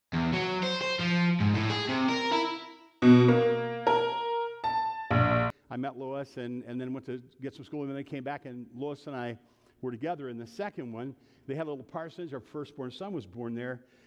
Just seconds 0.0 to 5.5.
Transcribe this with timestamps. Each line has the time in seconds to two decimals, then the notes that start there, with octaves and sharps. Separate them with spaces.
0.13 E2
0.33 F#3
0.63 C5
0.81 C5
0.99 F3
1.40 G#2
1.54 A2
1.70 G#4
1.89 C3
2.09 A#4
2.32 E4
3.02 B2
3.28 A#3
3.87 A#4
4.64 A5
5.11 A#1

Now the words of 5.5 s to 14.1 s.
I met Lois and, and then went to get some school, and then I came back, and Lois and I were together. In the second one, they had a little parsonage. Our firstborn son was born there.